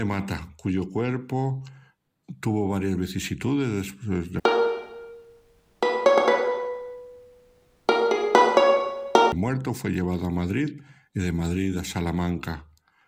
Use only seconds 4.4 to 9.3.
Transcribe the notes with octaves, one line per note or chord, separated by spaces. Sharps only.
A#4
B4
C#5
C#5
B4
A#4
G#4
B4
C#5
A#4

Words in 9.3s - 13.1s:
muerto, fue llevado a Madrid y de Madrid a Salamanca.